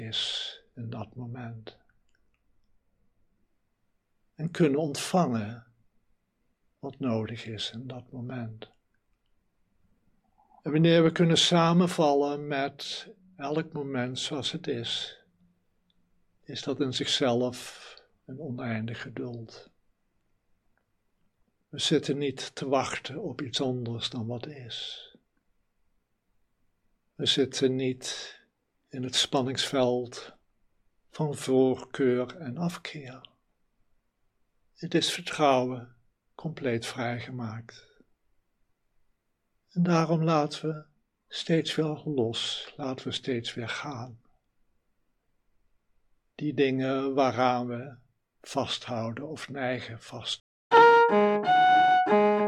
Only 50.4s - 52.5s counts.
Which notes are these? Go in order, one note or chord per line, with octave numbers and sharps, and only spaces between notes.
A#4
G#3
F#5
G#3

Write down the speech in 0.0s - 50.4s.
is in dat moment en kunnen ontvangen wat nodig is in dat moment. En wanneer we kunnen samenvallen met elk moment zoals het is, is dat in zichzelf een oneindig geduld. We zitten niet te wachten op iets anders dan wat is. We zitten niet in het spanningsveld van voorkeur en afkeer. Het is vertrouwen compleet vrijgemaakt. En daarom laten we steeds weer los, laten we steeds weer gaan. Die dingen waaraan we vasthouden of neigen vast